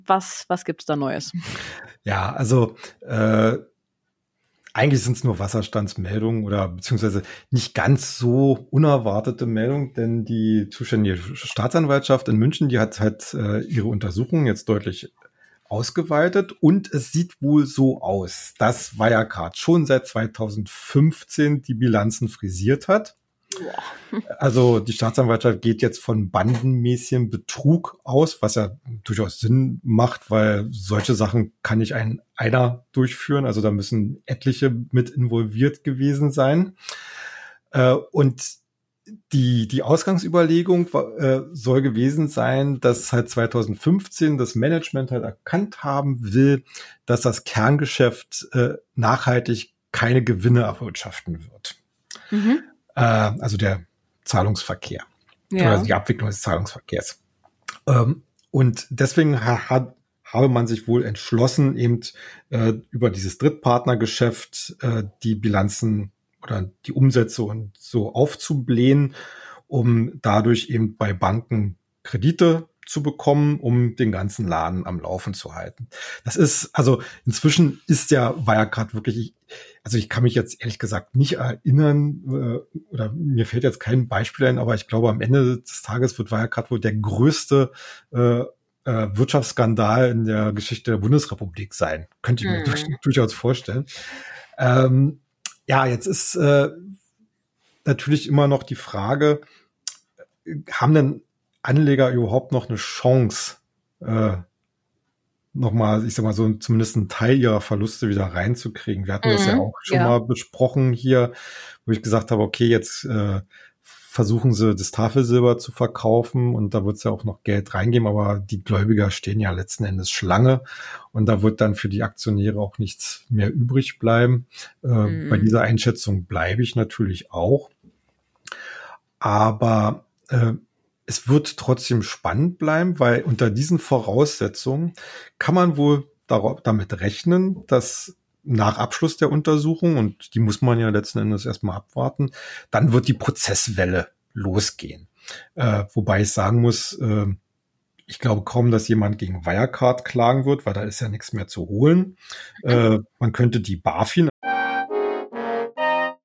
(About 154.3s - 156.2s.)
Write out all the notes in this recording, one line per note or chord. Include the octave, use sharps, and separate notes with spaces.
C#2 A#3 C#4 G5
A3 C4 C#4 D#4 F#4 G#4
A#2 C#3 G3 A3 A#3
F3 C4 D#5 A#5